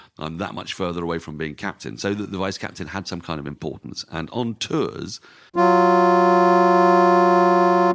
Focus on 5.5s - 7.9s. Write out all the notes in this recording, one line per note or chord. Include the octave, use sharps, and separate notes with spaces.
F#3 F4